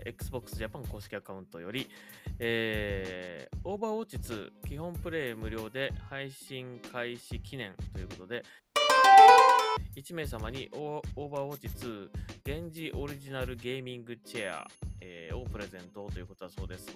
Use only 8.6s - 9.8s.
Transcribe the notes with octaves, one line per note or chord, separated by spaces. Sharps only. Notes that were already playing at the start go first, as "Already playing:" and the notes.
D5
C5
G4
A4
B4
C5
B4
A4